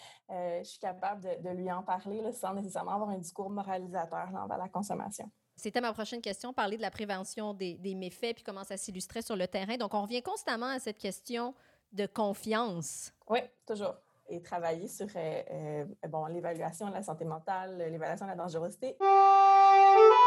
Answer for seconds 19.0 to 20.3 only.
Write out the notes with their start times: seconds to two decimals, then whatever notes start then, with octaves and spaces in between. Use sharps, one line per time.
19.01 G4
19.96 A4
20.11 B4